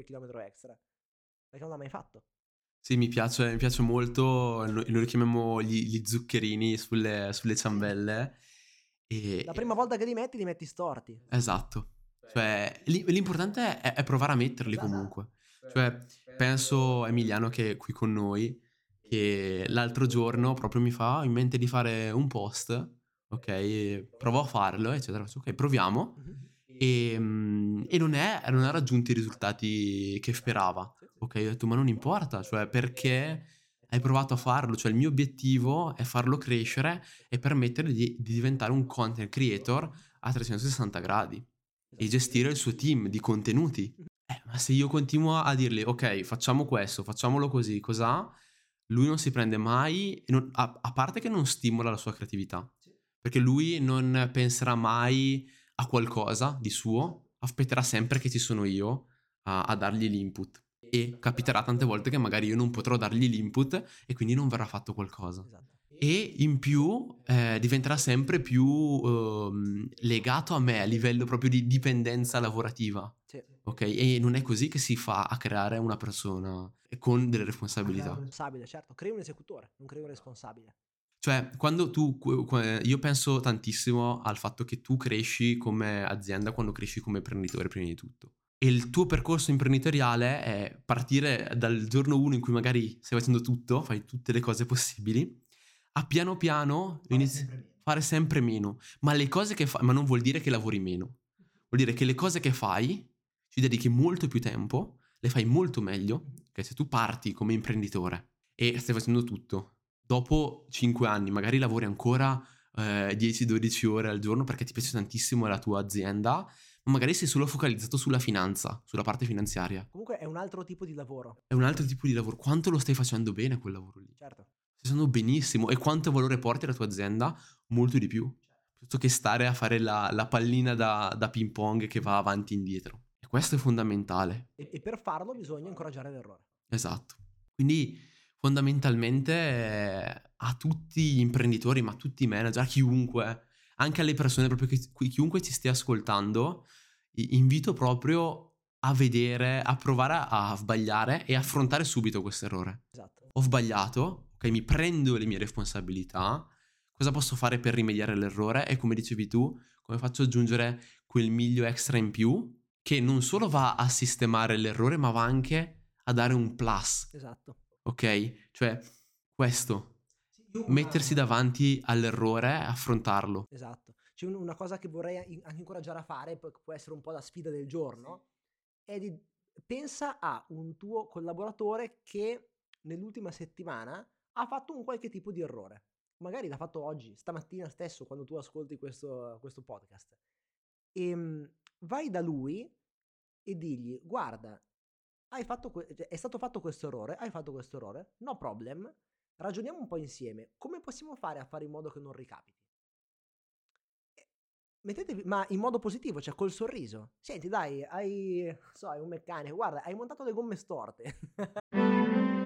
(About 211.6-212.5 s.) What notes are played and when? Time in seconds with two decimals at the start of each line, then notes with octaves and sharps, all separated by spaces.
211.74 G3 A3 B3 A4 B4
212.07 G3 C4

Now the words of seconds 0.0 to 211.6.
chilometro extra, perché non l'ha mai fatto. Sì, mi piace, mi piace molto, noi lo chiamiamo gli, gli zuccherini sulle, sulle ciambelle. E, la prima volta che li metti, li metti storti. Esatto. Cioè, l'importante è, è, provare a metterli esatto. comunque. Cioè, penso a Emiliano che è qui con noi, che l'altro giorno proprio mi fa in mente di fare un post, ok? Provo a farlo, eccetera. Ok, proviamo. Mm-hmm. E, mm, e non, è, non, ha raggiunto i risultati che sperava. Ok, ho detto, ma non importa, cioè perché hai provato a farlo, cioè il mio obiettivo è farlo crescere e permettere di, di diventare un content creator a 360 gradi e gestire il suo team di contenuti. Eh, ma se io continuo a dirgli, ok, facciamo questo, facciamolo così, cos'ha? Lui non si prende mai, non, a, a, parte che non stimola la sua creatività, perché lui non penserà mai a qualcosa di suo, aspetterà sempre che ci sono io a, a dargli l'input. E capiterà tante volte che magari io non potrò dargli l'input e quindi non verrà fatto qualcosa. Esatto. E in più eh, diventerà sempre più eh, legato a me a livello proprio di dipendenza lavorativa. Sì. Ok? E non è così che si fa a creare una persona con delle responsabilità. Responsabile, certo. Crei un esecutore, non crei un responsabile. Cioè, quando tu, io penso tantissimo al fatto che tu cresci come azienda quando cresci come imprenditore prima di tutto. E il tuo percorso imprenditoriale è partire dal giorno 1 in cui magari stai facendo tutto, fai tutte le cose possibili, a piano piano fare inizi a fare sempre meno. Ma le cose che fai, ma non vuol dire che lavori meno. Vuol dire che le cose che fai ci dedichi molto più tempo, le fai molto meglio, che se tu parti come imprenditore e stai facendo tutto dopo 5 anni magari lavori ancora eh, 10-12 ore al giorno perché ti piace tantissimo la tua azienda, ma magari sei solo focalizzato sulla finanza, sulla parte finanziaria. Comunque è un altro tipo di lavoro. È un altro tipo di lavoro. Quanto lo stai facendo bene quel lavoro lì? Certo. Stai facendo benissimo. E quanto valore porti alla tua azienda? Molto di più. Piuttosto che stare a fare la, la pallina da, da, ping pong che va avanti e indietro. E questo è fondamentale. E, e per farlo bisogna incoraggiare l'errore. Esatto. Quindi fondamentalmente eh, a tutti gli imprenditori, ma a tutti i manager, a chiunque, anche alle persone proprio che chiunque ci stia ascoltando, invito proprio a vedere, a provare a sbagliare e affrontare subito questo errore. Esatto. Ho sbagliato, ok, mi prendo le mie responsabilità, cosa posso fare per rimediare all'errore e come dicevi tu, come faccio ad aggiungere quel miglio extra in più che non solo va a sistemare l'errore, ma va anche a dare un plus. Esatto ok? Cioè, questo, mettersi davanti all'errore e affrontarlo. Esatto. C'è una cosa che vorrei anche incoraggiare a fare, può essere un po' la sfida del giorno, è di pensa a un tuo collaboratore che nell'ultima settimana ha fatto un qualche tipo di errore. Magari l'ha fatto oggi, stamattina stesso, quando tu ascolti questo, questo podcast. E ehm, vai da lui e digli, guarda, que- cioè, è stato fatto questo errore, hai fatto questo errore, no problem, ragioniamo un po' insieme, come possiamo fare a fare in modo che non ricapiti? Mettetevi, ma in modo positivo, cioè col sorriso. Senti, dai, hai, so, hai un meccanico, guarda, hai montato le gomme storte,